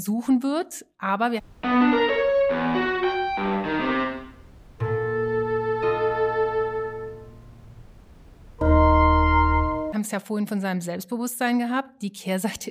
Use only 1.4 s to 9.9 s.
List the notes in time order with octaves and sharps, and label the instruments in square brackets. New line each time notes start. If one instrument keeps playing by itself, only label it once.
[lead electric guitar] B3
D4
A#4
C#5
E2
F#4
G5
G2
D#3
C3
[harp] A#2 [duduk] A4
[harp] F4 D#5
[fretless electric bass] D#1 [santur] D#4 [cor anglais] A#4 [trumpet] C6